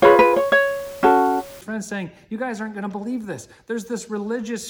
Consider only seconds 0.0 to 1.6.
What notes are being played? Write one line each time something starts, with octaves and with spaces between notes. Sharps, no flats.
F4 G#4 B4 C#5
B4
C#5
C#5
C#4 F#4 A4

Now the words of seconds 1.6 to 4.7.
friends saying, You guys aren't going to believe this. There's this religious